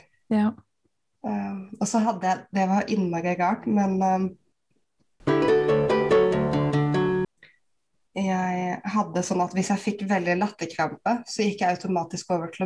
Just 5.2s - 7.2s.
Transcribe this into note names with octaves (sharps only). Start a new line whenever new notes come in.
D3 E4 G4
B4
D3 F#4 A4
D2 A4 C#5
D2 G4 B4
F#3 A4 C#5
D2
D3
D3
F#3